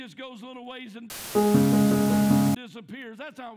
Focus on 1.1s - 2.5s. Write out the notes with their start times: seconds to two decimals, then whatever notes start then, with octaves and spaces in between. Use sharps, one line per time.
1.35 G#3 G#4
1.54 C#3
1.73 G#3
1.91 G#3
2.10 G#3
2.30 C#3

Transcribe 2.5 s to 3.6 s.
disappears. That's not